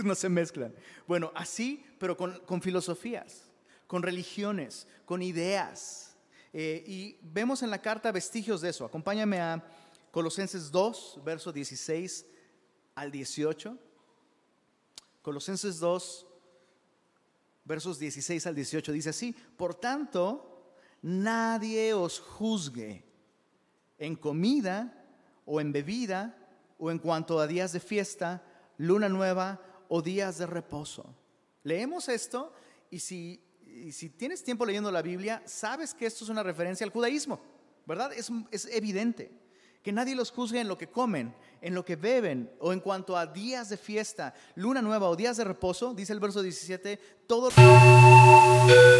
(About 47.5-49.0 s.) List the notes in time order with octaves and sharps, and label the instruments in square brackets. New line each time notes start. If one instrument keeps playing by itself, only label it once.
[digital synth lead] B2 [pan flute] A5
[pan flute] B4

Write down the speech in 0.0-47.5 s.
no se mezclan. Bueno, así, pero con filosofías con religiones, con ideas. Eh, y vemos en la carta vestigios de eso. Acompáñame a Colosenses 2, verso 16 al 18. Colosenses 2, versos 16 al 18 dice así, por tanto, nadie os juzgue en comida o en bebida o en cuanto a días de fiesta, luna nueva o días de reposo Leemos esto y si, tienes tiempo leyendo la Biblia, sabes que esto es una referencia al judaísmo, ¿verdad? Es evidente que nadie los juzgue en lo que comen, en lo que beben o en cuanto a días de fiesta, luna nueva o días de reposo, dice el verso 17, todo